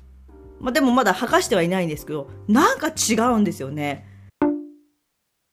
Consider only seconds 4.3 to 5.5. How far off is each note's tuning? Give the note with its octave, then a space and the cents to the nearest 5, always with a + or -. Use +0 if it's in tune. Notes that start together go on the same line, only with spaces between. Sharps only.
D4 +0 F4 +0